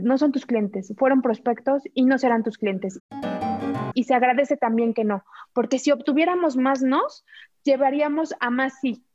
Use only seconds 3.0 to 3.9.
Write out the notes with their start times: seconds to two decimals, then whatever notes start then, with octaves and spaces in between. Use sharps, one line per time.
3.11 C#4
3.22 F#3 G#3 B3 C4 D4
3.41 F#2 A3 G5
3.60 A#3 C#4 G4
3.74 C3 F#3 G#3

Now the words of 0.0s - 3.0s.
No son tus clientes, fueron prospectos y no serán tus clientes.